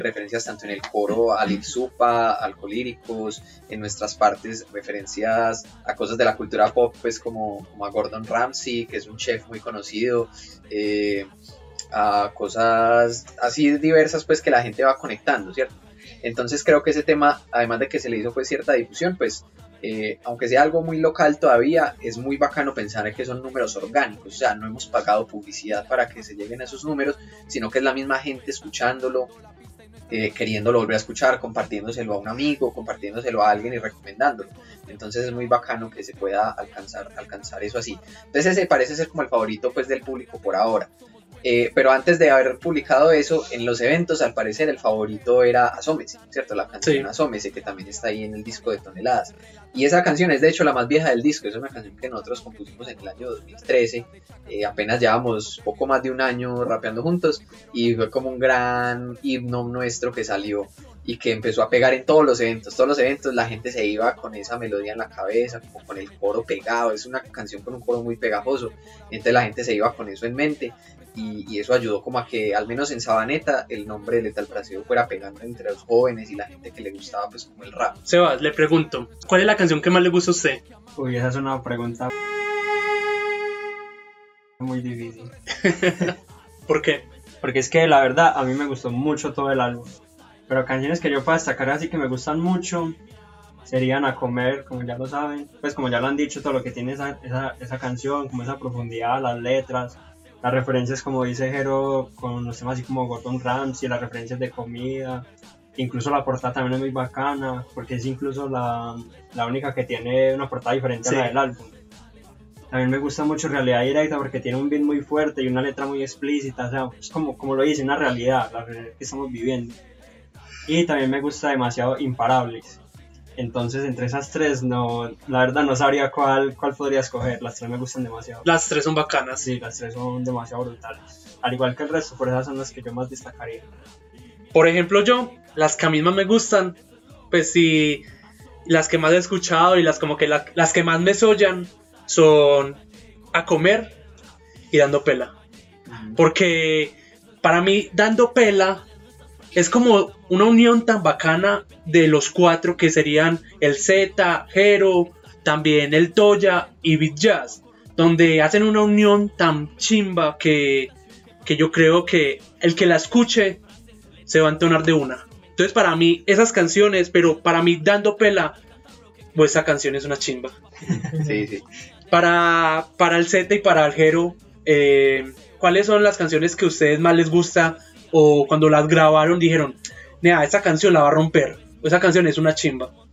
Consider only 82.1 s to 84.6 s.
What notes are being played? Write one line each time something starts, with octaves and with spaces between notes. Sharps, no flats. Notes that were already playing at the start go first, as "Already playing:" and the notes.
Already playing: G#4